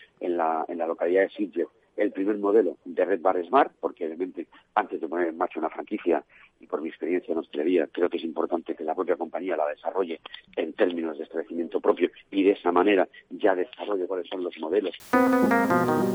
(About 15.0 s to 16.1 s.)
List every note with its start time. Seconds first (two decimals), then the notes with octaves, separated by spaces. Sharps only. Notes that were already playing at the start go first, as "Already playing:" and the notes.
15.13 B3 C4
15.33 B3
15.42 G#3
15.51 A#3
15.69 B2 F3
15.88 D#3
15.97 G3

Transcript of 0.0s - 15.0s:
en la, en la localidad de Sitges, el primer modelo de Red Bar Smart, porque obviamente antes de poner en marcha una franquicia, y por mi experiencia en hostelería, creo que es importante que la propia compañía la desarrolle en términos de establecimiento propio y de esa manera ya desarrolle cuáles son los modelos,